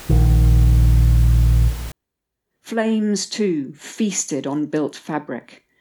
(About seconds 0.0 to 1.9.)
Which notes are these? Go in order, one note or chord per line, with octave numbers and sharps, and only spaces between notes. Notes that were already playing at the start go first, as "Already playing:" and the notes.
A#1 D#3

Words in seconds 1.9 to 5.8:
Flames, too, feasted on built fabric.